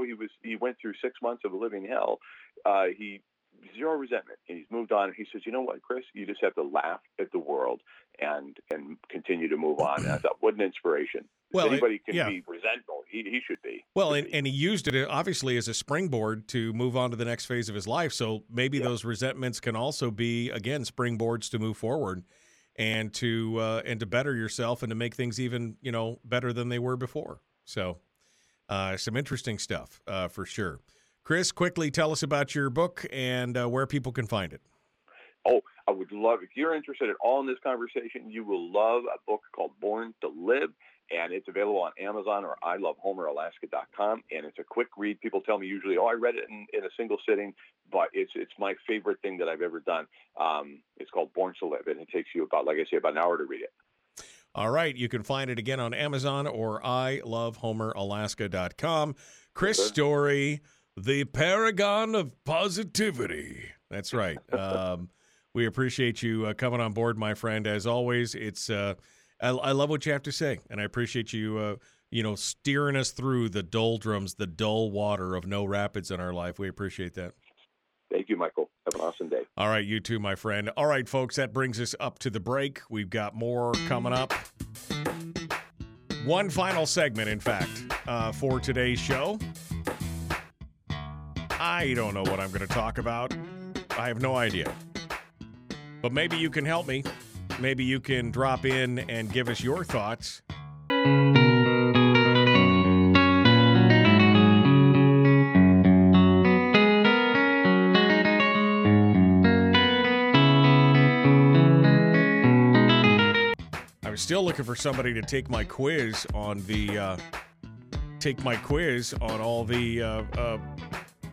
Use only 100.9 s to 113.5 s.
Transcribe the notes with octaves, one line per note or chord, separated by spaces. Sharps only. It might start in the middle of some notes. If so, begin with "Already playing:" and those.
Already playing: C#4 B4
C#3
B2 A#4
B2
B2 G#4
A#4
B2
B4
B4
F#2 C#5
F#2
C#4 C#5
A#2 B4
F#3
D#4
G#2 E4
F#4
F#3 G#4
C#3
C#3
C#4
F#2
F#2
F#3
B3
G#3 G#4
B3 A#4
C#4
F#3
G#3 F#4
D#4
G#3 D#4
C#5
G#3
G#2
F#2
A#3
B3 B4
B3
C#3 E4
B3
B3
C#3
E3
G#3
C#4
B2
G#3 D#4
E4
G#2 G#4
A#4
A#4